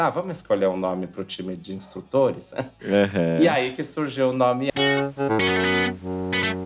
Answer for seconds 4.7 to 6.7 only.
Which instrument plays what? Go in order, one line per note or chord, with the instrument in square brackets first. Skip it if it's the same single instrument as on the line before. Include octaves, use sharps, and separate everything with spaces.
[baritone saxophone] C#3 [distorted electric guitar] F#4
[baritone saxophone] C#3
A2
[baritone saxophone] F#2 [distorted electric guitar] C#4
[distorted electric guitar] B3
A3
B3
[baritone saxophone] F#2
[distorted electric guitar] B3
A3